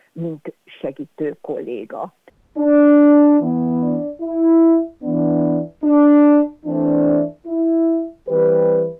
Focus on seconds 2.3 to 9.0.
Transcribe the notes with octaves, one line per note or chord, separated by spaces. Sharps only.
D4
E3 B3
D4
E4
E3 B3 D4
D4
E3 A3 C4 D4
E4
E3 G3 C4 G4 B4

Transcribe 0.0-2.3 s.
mint segítő kolléga.